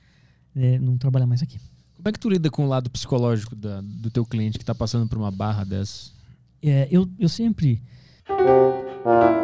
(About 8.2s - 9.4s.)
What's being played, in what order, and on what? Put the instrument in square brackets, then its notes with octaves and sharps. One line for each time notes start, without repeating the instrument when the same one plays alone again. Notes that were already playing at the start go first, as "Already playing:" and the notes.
[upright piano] G4
F#4
[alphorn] C3 [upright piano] G4
[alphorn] A#2
[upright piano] F4
E4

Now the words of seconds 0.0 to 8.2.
é, não trabalhar mais aqui. Como é que tu lida com o lado psicológico da- do teu cliente que está passando por uma barra dessa? É, eu, eu sempre